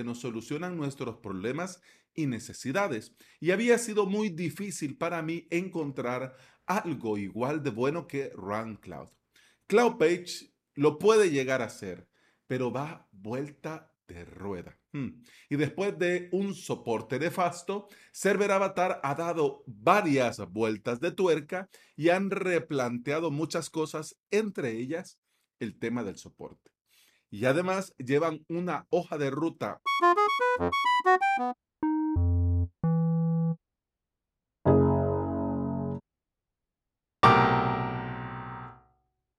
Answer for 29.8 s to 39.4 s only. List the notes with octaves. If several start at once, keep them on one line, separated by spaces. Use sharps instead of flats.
C#6
F4
G#4
C#6
B4
F2
C#6
B5
F#4
G5
B3
D#4
F2
E3
F#1 G#4
B1 A2 C3 A#4 G5 D6